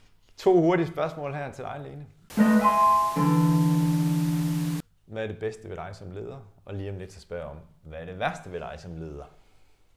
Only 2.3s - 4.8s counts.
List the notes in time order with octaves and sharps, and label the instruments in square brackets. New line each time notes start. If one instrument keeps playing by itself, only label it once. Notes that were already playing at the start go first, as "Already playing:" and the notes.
[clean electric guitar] A3 B4 D#5
E5 G#5 C6
D3 E3